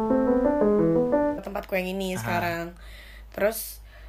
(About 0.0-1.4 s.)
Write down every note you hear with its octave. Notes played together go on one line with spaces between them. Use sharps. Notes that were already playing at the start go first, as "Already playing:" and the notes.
Already playing: A3
C4
B3
D4
G#3
E3
B3
D4